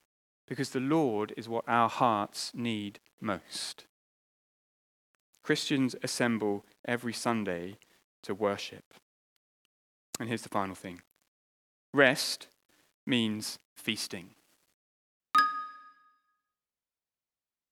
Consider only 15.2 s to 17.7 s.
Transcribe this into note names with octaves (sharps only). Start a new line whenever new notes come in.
D#6 G#6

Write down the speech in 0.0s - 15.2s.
because the Lord is what our hearts need most. Christians assemble every Sunday to worship. And here's the final thing Rest means feasting.